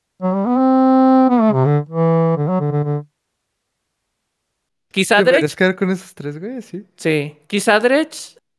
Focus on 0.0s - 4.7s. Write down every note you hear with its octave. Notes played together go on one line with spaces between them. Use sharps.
F#3
G3
B3
C4
B3
A3
C3
D3
E3
D3
F#3
D3
D3
D3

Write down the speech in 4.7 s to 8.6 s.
Quizá ¿Te Dredge, quedar con esos tres, güey? Sí. sí, quizá Dredge,